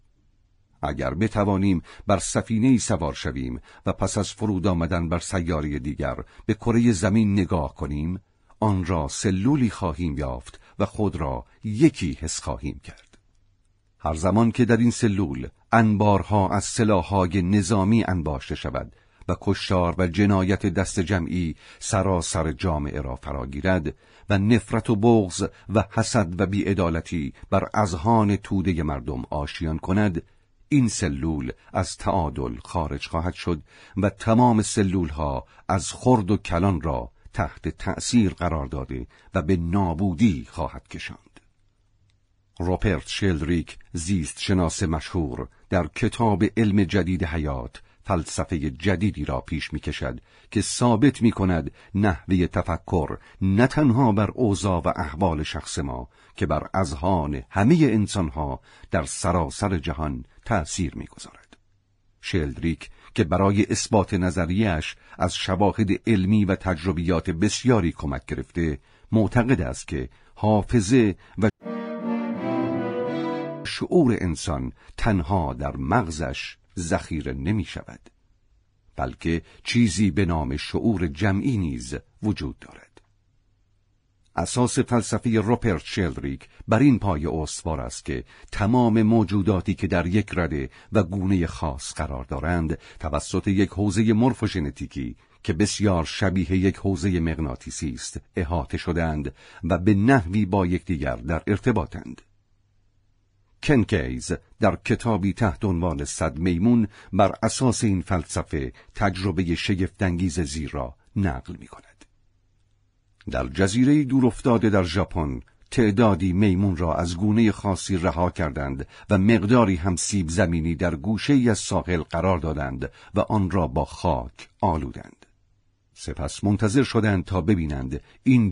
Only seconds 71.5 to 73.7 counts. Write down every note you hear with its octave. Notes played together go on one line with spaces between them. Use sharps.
G3 A#3 D#4
F#3 A#3 D4
B2 G3 C4 E4
A#2 G3 B3
D3 G3 B3 E4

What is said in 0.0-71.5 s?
اگر بتوانیم بر سفینه سوار شویم و پس از فرود آمدن بر سیاره دیگر به کره زمین نگاه کنیم آن را سلولی خواهیم یافت و خود را یکی حس خواهیم کرد. هر زمان که در این سلول انبارها از سلاحهای نظامی انباشته شود و کشتار و جنایت دست جمعی سراسر جامعه را فراگیرد و نفرت و بغض و حسد و بیعدالتی بر اذهان توده مردم آشیان کند این سلول از تعادل خارج خواهد شد و تمام سلول ها از خرد و کلان را تحت تأثیر قرار داده و به نابودی خواهد کشاند. روپرت شلدریک زیست شناس مشهور در کتاب علم جدید حیات فلسفه جدیدی را پیش می کشد که ثابت می کند نحوه تفکر نه تنها بر اوضاع و احوال شخص ما که بر اذهان همه انسانها در سراسر جهان تأثیر می‌گذارد. شلدریک که برای اثبات نظریش از شواهد علمی و تجربیات بسیاری کمک گرفته معتقد است که حافظه و